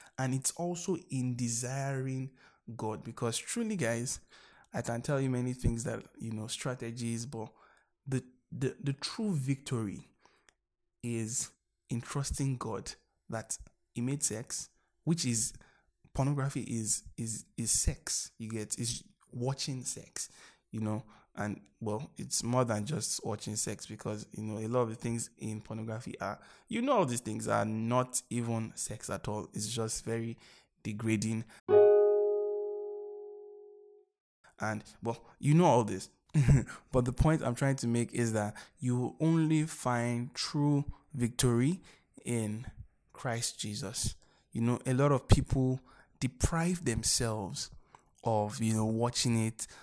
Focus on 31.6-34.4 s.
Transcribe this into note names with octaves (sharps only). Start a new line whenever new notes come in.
F#4 G#4 D#5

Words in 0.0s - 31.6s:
and it's also in desiring God because truly, guys, I can tell you many things that you know strategies, but the the, the true victory is in trusting God that He made sex which is pornography is is is sex. You get is watching sex, you know, and well, it's more than just watching sex because you know a lot of the things in pornography are you know all these things are not even sex at all. It's just very degrading